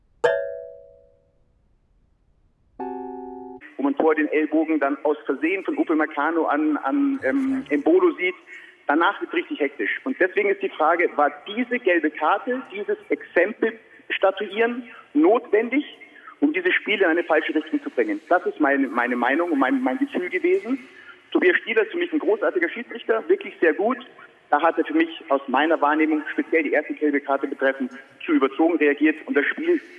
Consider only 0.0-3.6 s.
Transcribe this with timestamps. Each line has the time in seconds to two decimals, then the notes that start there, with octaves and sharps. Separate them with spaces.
0.24 B4 C#5 D5 E5
2.79 C4 F#4 G4 F#5 G#5 A5